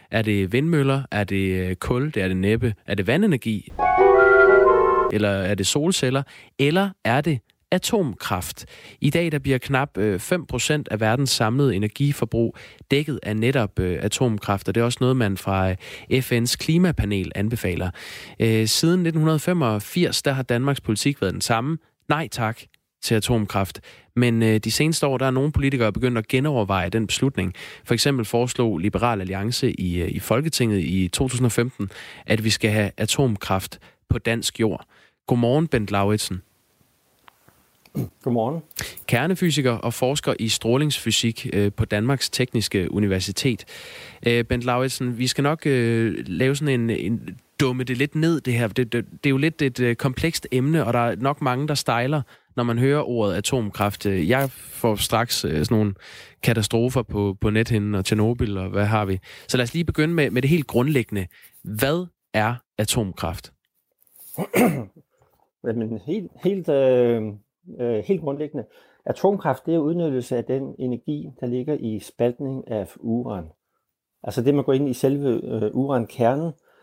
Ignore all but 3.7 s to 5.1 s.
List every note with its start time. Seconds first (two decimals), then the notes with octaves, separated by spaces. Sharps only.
3.79 F5 F#5 G#5 C#6
3.98 F#4 G4 B4
4.14 E5 F6 F#6
4.46 G#3 F#4
4.65 A4 A#4 C6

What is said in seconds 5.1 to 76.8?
Eller er det solceller? Eller er det atomkraft. I dag der bliver knap øh, 5% af verdens samlede energiforbrug dækket af netop øh, atomkraft, og det er også noget, man fra øh, FN's klimapanel anbefaler. Siden 1985 der har Danmarks politik været den samme. Nej tak, til atomkraft. Men øh, de seneste år, der er nogle politikere begyndt at genoverveje den beslutning. For eksempel foreslog Liberal Alliance i, i Folketinget i 2015, at vi skal have atomkraft på dansk jord. Godmorgen, Bent Lauritsen. Godmorgen. Kernefysiker og forsker i strålingsfysik øh, på Danmarks Tekniske Universitet. Øh, Bent Lauritsen, vi skal nok øh, lave sådan en, en dumme det lidt ned, det her. Det, det, det er jo lidt et komplekst emne, og der er nok mange, der stejler, når man hører ordet atomkraft. Jeg får straks sådan nogle katastrofer på, på nethinden og Tjernobyl, og hvad har vi. Så lad os lige begynde med, med det helt grundlæggende. Hvad er atomkraft? Men helt, helt, øh, øh, helt grundlæggende. Atomkraft, det er udnyttelse af den energi, der ligger i spaltning af uran. Altså det, man går ind i selve øh, urankernen,